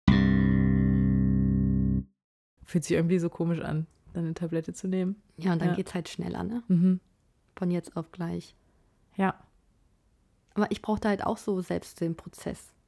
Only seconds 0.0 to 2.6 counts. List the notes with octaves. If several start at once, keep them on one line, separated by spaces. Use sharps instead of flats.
C2 G2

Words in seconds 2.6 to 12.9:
Fühlt sich irgendwie so komisch an, dann eine Tablette zu nehmen. Ja, und dann Ja. geht's halt schneller, ne? Mhm. Von jetzt auf gleich. Ja. Aber ich brauchte halt auch so selbst den Prozess,